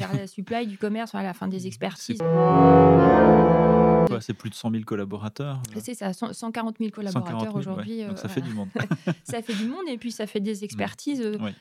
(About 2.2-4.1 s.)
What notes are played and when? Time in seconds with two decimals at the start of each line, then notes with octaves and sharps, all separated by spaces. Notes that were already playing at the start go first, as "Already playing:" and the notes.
Already playing: E3
2.33 F#3 F#4
2.45 F#2 C#3 E3
2.95 D2 D3 F3 F4
3.09 D#4
3.20 E3 E4
3.44 D2 D3 F3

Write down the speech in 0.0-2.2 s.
faire la supply, du commerce, à la fin des C'est expertises.